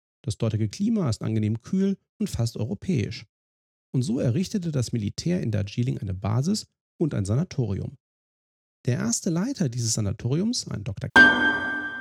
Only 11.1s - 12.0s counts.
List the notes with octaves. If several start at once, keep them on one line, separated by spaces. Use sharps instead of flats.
G6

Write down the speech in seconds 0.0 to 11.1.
Das dortige Klima ist angenehm kühl und fast europäisch. Und so errichtete das Militär in Darjeeling eine Basis und ein Sanatorium. Der erste Leiter dieses Sanatoriums, ein Dr.